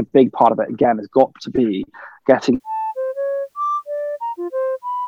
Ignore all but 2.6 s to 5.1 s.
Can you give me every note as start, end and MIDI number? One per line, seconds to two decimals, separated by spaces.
2.66 2.90 81
2.96 3.14 72
3.15 3.43 73
3.57 3.77 86
3.87 4.15 74
4.21 4.32 82
4.37 4.48 65
4.52 4.75 72
4.83 5.04 83